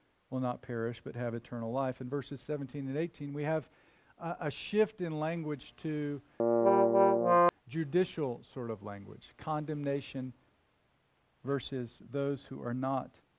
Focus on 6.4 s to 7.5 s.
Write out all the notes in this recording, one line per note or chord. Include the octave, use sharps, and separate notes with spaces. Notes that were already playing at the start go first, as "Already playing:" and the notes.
Already playing: A#2
G3
G3
F3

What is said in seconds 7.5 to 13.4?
judicial sort of language condemnation versus those who are not